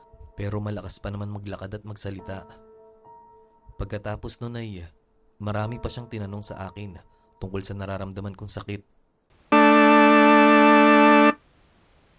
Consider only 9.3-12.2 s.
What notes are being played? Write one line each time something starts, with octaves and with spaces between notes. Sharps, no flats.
A3 D4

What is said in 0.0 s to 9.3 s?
Pero malakas pa naman maglakad at magsalita. Pagkatapos nun ay marami pa siyang tinanong sa akin tungkol sa nararamdaman kong sakit.